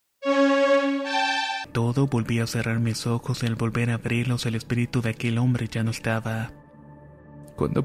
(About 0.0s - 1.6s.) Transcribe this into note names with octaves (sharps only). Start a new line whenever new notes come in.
C#4 C#5
G5 A5